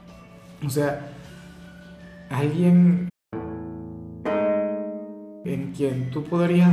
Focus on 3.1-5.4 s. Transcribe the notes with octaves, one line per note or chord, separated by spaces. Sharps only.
E2 A2
G#3 A3 D#4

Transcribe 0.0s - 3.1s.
O sea, alguien